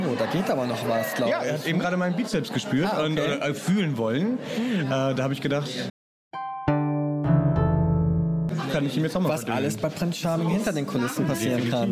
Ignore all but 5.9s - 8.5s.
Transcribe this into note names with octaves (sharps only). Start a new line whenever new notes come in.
G5 C6
D3 G4 D5
C#2 C#3 E3
F1 A4